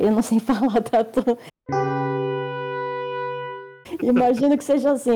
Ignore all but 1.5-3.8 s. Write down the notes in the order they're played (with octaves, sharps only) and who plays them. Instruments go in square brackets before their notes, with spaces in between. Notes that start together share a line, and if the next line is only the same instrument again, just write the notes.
[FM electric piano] C#3 G4 [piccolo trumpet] B4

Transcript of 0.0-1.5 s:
Eu não sei falar tanto,